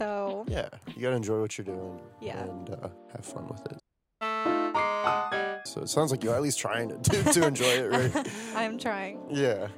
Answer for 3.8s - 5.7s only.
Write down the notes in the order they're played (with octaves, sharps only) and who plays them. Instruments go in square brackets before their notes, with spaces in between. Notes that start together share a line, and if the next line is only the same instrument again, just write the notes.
[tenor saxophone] A3
[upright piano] D#4 F4
[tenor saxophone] G#3 [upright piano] A#5 D6 C7
[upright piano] F#5 A5 D#6
[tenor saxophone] G3 [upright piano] D#5 F#5 G#6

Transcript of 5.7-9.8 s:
So it sounds like you're at least trying to to, to enjoy it, right? I'm trying. Yeah.